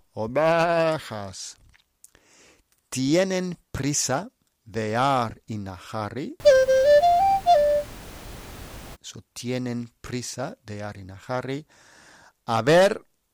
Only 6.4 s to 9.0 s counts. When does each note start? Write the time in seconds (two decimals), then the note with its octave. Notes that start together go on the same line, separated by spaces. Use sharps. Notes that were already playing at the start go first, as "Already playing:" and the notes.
6.45 D5
6.50 C5
6.67 C5
6.85 D5
7.02 F5
7.20 G5
7.46 F5
7.55 D5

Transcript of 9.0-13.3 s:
So tienen prisa. They are in a hurry. A ver,